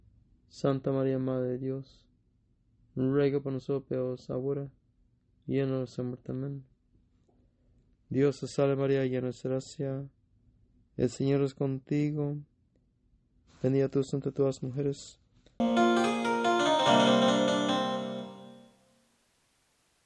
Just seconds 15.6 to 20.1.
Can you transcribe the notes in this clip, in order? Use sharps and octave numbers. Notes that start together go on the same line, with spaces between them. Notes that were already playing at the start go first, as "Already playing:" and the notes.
Already playing: A#2 F3 A#3
F4
G4
G#4
A#4
F4
D4
D#4
C4
C3 G3 A#3 D4
D4
C4
C4
D4
D4
C4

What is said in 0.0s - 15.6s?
Santa María, Madre de Dios, ruega por nosotros ahora y en nuestra muerte. Amén. Dios te salve María, llena de gracia, el Señor es contigo, bendita tú entre todas las mujeres,